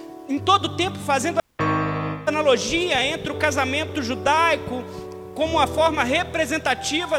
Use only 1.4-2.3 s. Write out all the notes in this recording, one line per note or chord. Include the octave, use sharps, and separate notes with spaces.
G#1 D#3 C#6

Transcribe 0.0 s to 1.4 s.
em todo tempo fazendo